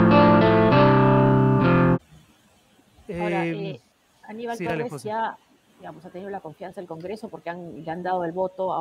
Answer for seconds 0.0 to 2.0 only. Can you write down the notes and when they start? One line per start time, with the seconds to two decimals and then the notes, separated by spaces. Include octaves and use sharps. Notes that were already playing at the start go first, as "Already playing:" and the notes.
Already playing: A2 F3
0.11 D4
0.41 A3
0.71 C3 G3 D4
1.61 C3 F3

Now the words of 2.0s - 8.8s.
Ahora, Eh, eh, Aníbal sí, Torres ya digamos, ha tenido la confianza del Congreso porque han, le han dado el voto a